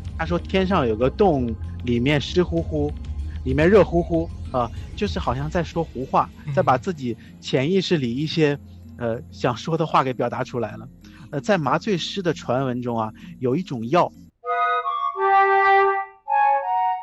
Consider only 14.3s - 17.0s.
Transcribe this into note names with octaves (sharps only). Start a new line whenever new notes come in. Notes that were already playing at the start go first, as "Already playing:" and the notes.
B4 F5 D#6
F5 C#6 D6
G4 A5 D6
C#5 G#5 A5
F#5 A#5